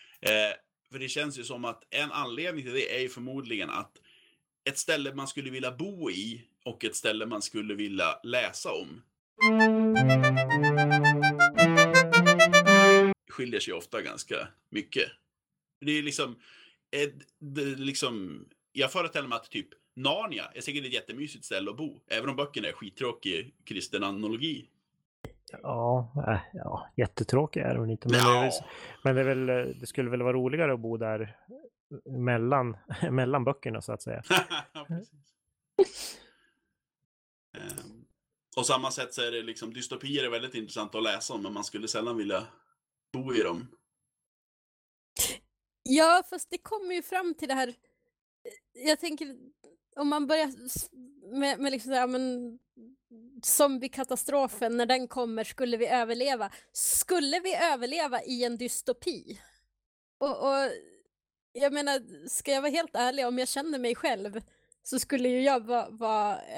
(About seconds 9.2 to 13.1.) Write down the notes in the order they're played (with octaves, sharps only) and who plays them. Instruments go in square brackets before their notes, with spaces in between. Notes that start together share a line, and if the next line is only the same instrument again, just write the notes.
[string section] A3 [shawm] C6
[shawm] A5
[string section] C3 [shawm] G5
[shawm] E5
D5
E5
[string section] D3 [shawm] A#5
[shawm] A5
G5
G5
A5
G5
F5
[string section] E3 [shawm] E5
[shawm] D5
C5
[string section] F3 [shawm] A#4
[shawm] D5
E5
D5
[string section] G3 [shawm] D5